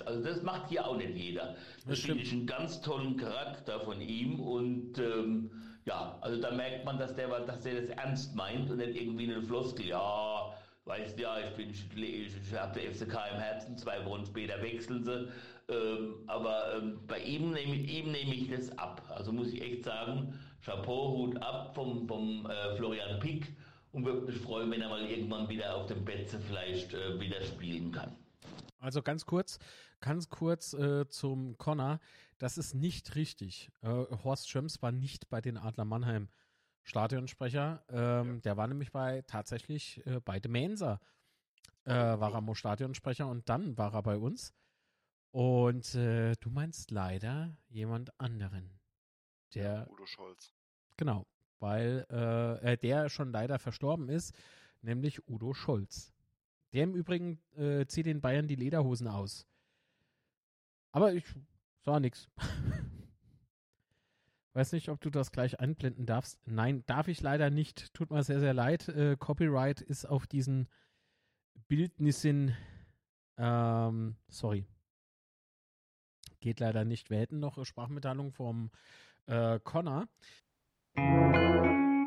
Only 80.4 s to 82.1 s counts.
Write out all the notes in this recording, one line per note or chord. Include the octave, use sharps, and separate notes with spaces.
F2 C#3 E3
F4 F#6
C#4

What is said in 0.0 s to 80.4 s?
Also das macht hier auch nicht jeder. Das, das finde ich einen ganz tollen Charakter von ihm und ähm, ja, also da merkt man, dass der, dass der das ernst meint und nicht irgendwie eine Floskel, ja, weißt ja, ich bin, ich, ich habe der FCK im Herzen, zwei Wochen später wechseln sie. Ähm, aber ähm, bei ihm nehme ihm nehme ich das ab. Also muss ich echt sagen, Chapeau, Hut ab vom, vom äh, Florian Pick und würde mich freuen, wenn er mal irgendwann wieder auf dem Betze vielleicht äh, wieder spielen kann. Also ganz kurz, ganz kurz äh, zum Connor. Das ist nicht richtig. Äh, Horst Schöms war nicht bei den Adler Mannheim Stadionsprecher. Ähm, ja. Der war nämlich bei tatsächlich äh, bei The Mensa äh, war er Stadionsprecher und dann war er bei uns. Und äh, du meinst leider jemand anderen. Der Udo Scholz. Genau. weil äh, der schon leider verstorben ist, nämlich Udo Scholz. Der im Übrigen äh, zieht den Bayern die Lederhosen aus. Aber ich sah nichts. Weiß nicht, ob du das gleich einblenden darfst. Nein, darf ich leider nicht. Tut mir sehr, sehr leid. Äh, Copyright ist auf diesen Bildnissen. Ähm, sorry. Geht leider nicht. Wir hätten noch Sprachmitteilung vom äh, Connor.